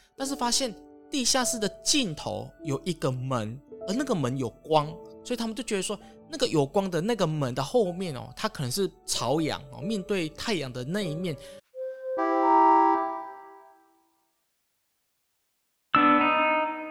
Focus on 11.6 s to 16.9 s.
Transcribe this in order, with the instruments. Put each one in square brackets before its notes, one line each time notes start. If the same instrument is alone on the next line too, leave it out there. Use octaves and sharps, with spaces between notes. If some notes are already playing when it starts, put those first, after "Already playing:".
[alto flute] C5
[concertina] E4 G4
[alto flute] A#5
[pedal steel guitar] B3 D4 E6
D#4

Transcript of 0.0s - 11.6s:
但是发现地下室的尽头有一个门，而那个门有光，所以他们就觉得说，那个有光的那个门的后面哦，它可能是朝阳哦，面对太阳的那一面，